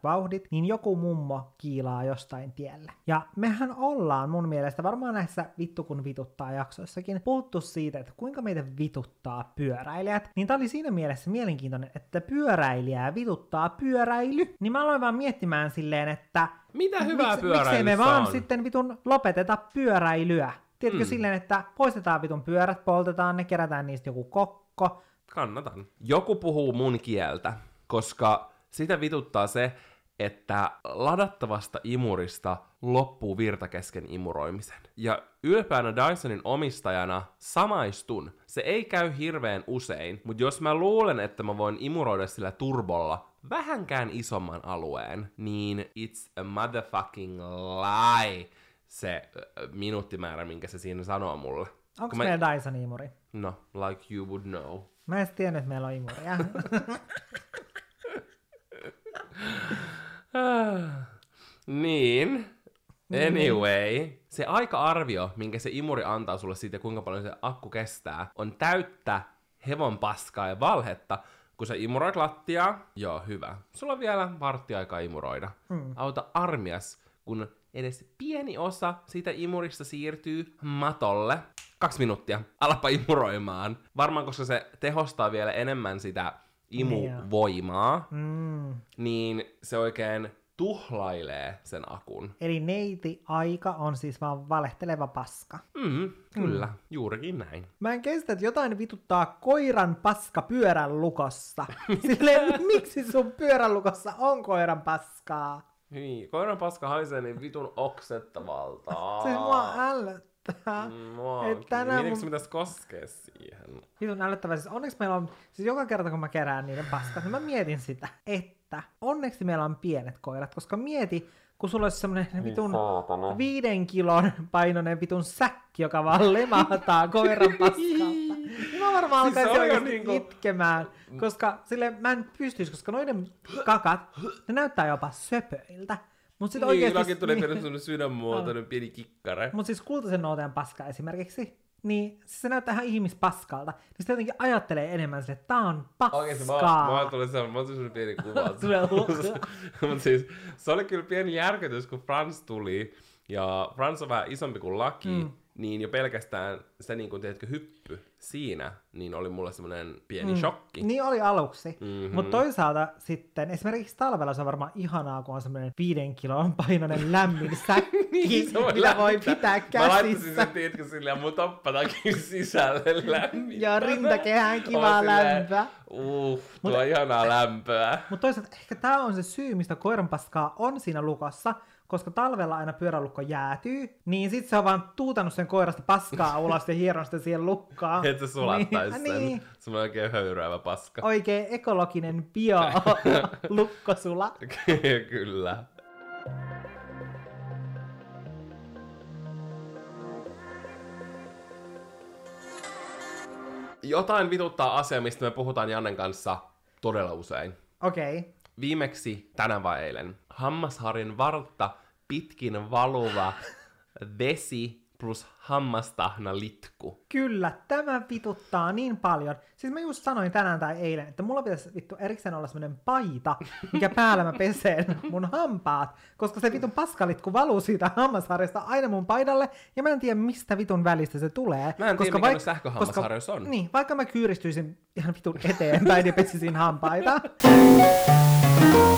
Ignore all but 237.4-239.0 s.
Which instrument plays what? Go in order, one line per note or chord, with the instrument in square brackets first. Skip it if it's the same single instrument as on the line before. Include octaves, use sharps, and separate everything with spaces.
[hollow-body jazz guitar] C3 F3 A3 B3 C4 D4
C#5 F#5
D3
C#3
E3 D#4
F2 A#4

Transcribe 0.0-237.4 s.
vauhdit, niin joku mummo kiilaa jostain tiellä. Ja mehän ollaan mun mielestä varmaan näissä vittu kun vituttaa jaksoissakin puhuttu siitä, että kuinka meitä vituttaa pyöräilijät. Niin tää oli siinä mielessä mielenkiintoinen, että pyöräilijää vituttaa pyöräily. Niin mä aloin vaan miettimään silleen, että Mitä hyvää miksei pyöräilyssä me vaan on? sitten vitun lopeteta pyöräilyä? Tiedätkö mm. silleen, että poistetaan vitun pyörät, poltetaan ne, kerätään niistä joku kokko. Kannatan. Joku puhuu mun kieltä, koska sitä vituttaa se, että ladattavasta imurista loppuu virta kesken imuroimisen. Ja ylpeänä Dysonin omistajana samaistun. Se ei käy hirveän usein, mutta jos mä luulen, että mä voin imuroida sillä turbolla vähänkään isomman alueen, niin it's a motherfucking lie se minuuttimäärä, minkä se siinä sanoo mulle. Onko mä- meillä Dyson-imuri? No, like you would know. Mä en tiennyt, että meillä on imuria. Niin. Anyway, se aika-arvio, minkä se imuri antaa sulle siitä, kuinka paljon se akku kestää, on täyttä hevon paskaa ja valhetta, kun sä imuroit lattiaa, joo hyvä. Sulla on vielä varttiaika imuroida. Mm. Auta armias, kun edes pieni osa siitä imurista siirtyy matolle. Kaksi minuuttia, alapa imuroimaan. Varmaan, koska se tehostaa vielä enemmän sitä imuvoimaa, Mm. niin se oikein tuhlailee sen akun. Eli neiti aika on siis vaan valehteleva paska. Mm, kyllä, mm. juurikin näin. Mä en kestä, että jotain vituttaa koiran paska pyörän lukossa. Silleen, miksi sun pyörän lukossa on koiran paskaa? Niin, koiran paska haisee niin vitun oksettavalta. Siis mua ällöttää. Mm, Mua Et tänään Miten mun- sun pitäisi koskea siihen? Vitun älyttävää. Siis onneksi meillä on, siis joka kerta kun mä kerään niiden paskat, niin mä mietin sitä, että onneksi meillä on pienet koirat, koska mieti, kun sulla olisi semmoinen vitun saatana. viiden kilon painoinen vitun säkki, joka vaan lemahtaa koiran paskalta. Niin mä varmaan Siis se alkaisin niinku- itkemään, koska sille mä en pystyisi, koska noiden kakat, ne näyttää jopa söpöiltä. Mutta sitten Niin, oikeasti... oikeasti tulee niin. semmoinen sydänmuotoinen pieni kikkare. Mutta siis kultaisen nooteen paska esimerkiksi, niin siis se näyttää ihan ihmispaskalta. Niin sitten jotenkin ajattelee enemmän sille, että tää on Oikeesti, paskaa. mä, mä tuli semmoinen, mä pieni kuva. Mutta siis, se oli kyllä pieni järkytys, kun Frans tuli. Ja Frans on vähän isompi kuin Laki, mm. niin jo pelkästään se, niin kun tiedätkö, hyppy siinä, niin oli mulle semmoinen pieni mm. shokki. Niin oli aluksi. Mhm. Mm-hmm. Mutta toisaalta sitten, esimerkiksi talvella se on varmaan ihanaa, kun on semmoinen viiden kilon painoinen lämmin säkki, Niin, se mitä voi lämmittää. pitää Mä laittaisin käsissä. sen, tiedätkö, silleen mun toppatakin sisälle lämmin. Ja rintakehään kivaa lämpöä. Uh, tuo on ihanaa lämpöä. Mutta toisaalta ehkä tämä on se syy, mistä koiranpaskaa on siinä lukossa, koska talvella aina pyörälukko jäätyy, niin sit se on vaan tuutanut sen koirasta paskaa ulos ja hieronut sitä siihen lukkaan. Et sä sulattaisi niin, sen. Niin, Semmoinen oikein höyräävä paska. oikein ekologinen bio lukkosula. Kyllä. Jotain vituttaa asia, mistä me puhutaan Jannen kanssa todella usein. Okei. Okay. Viimeksi tänään vai eilen. Hammasharjan vartta pitkin valuva vesi plus hammastahna litku. Kyllä, tämä vituttaa niin paljon. Siis mä just sanoin tänään tai eilen, että mulla pitäisi vittu erikseen olla semmoinen paita, mikä päällä mä pesen mun hampaat, koska se vitun paskalitku valuu siitä hammasharjasta aina mun paidalle, ja mä en tiedä mistä vitun välistä se tulee. Mä en tiedä, koska mikä noissa sähköhammasharjoissa on. Niin, vaikka mä kyyristyisin ihan vitun eteenpäin ja pesisin hampaita